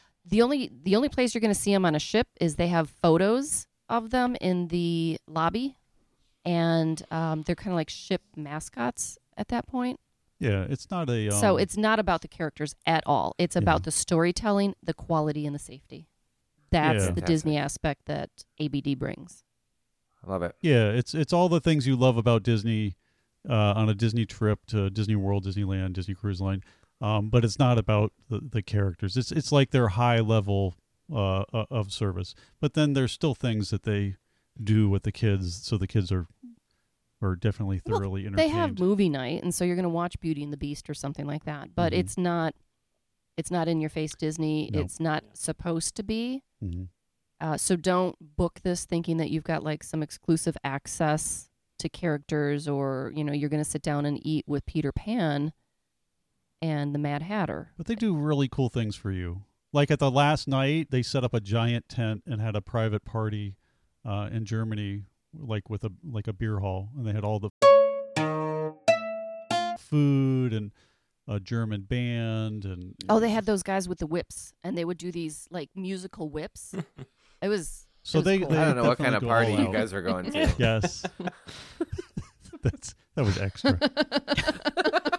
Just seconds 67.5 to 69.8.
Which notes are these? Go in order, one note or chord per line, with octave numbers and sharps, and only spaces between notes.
C#5
D#3
E5
F4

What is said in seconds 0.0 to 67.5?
the only the only place you're going to see them on a ship is they have photos of them in the lobby, and um, they're kind of like ship mascots at that point. Yeah, it's not a. Um, So it's not about the characters at all. It's about the storytelling, the quality, and the safety. That's Yeah. the Fantastic. Disney aspect that ABD brings. I love it. yeah, it's it's all the things you love about Disney uh, on a Disney trip to Disney World, Disneyland, Disney Cruise Line. Um, but it's not about the, the characters. It's it's like their high level uh, uh, of service. But then there's still things that they do with the kids, so the kids are are definitely Well, thoroughly entertained. They have movie night, and so you're going to watch Beauty and the Beast or something like that. But Mhm. it's not. It's not in your face Disney. No. It's not supposed to be. Mhm. Uh, so don't book this thinking that you've got like some exclusive access to characters, or you know you're going to sit down and eat with Peter Pan and the Mad Hatter. But they do really cool things for you. Like at the last night, they set up a giant tent and had a private party uh, in Germany, like with a like a beer hall, and they had all the